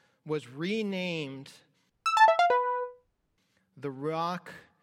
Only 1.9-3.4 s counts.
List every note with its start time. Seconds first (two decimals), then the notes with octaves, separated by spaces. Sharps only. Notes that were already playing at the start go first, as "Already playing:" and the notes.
2.06 E6
2.17 A5
2.28 E5
2.39 F5
2.50 B4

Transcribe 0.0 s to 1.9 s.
was renamed